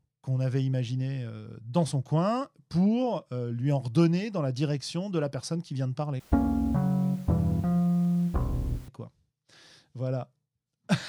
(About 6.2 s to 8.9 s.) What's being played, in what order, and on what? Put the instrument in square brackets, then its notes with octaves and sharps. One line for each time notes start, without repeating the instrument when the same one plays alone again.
[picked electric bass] B1 E2 A#3 C#4
C#3 F#3
E2 G2 B2 E3
F3
D#1 B1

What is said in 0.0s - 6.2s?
qu'on avait imaginé euh, dans son coin pour euh, lui en redonner dans la direction de la personne qui vient de parler.